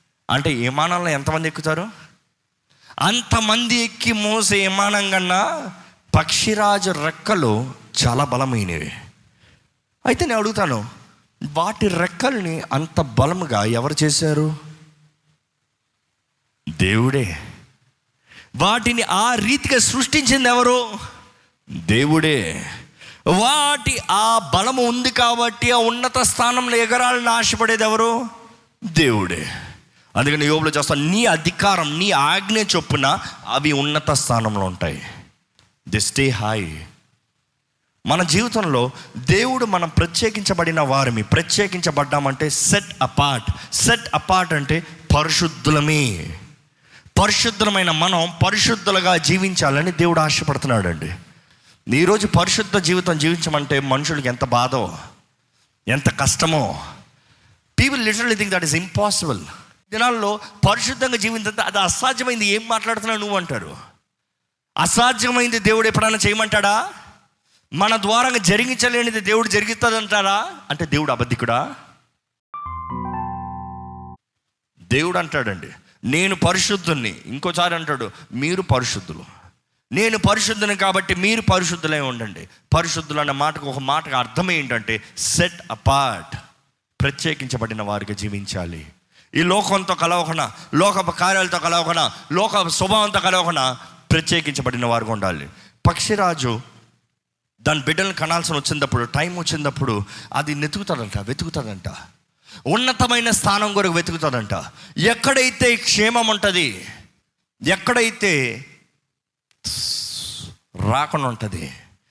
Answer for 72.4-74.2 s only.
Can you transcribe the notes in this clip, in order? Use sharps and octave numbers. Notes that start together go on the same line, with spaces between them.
D6
E2 C6
B2 F#3 B3 B5
G5
A5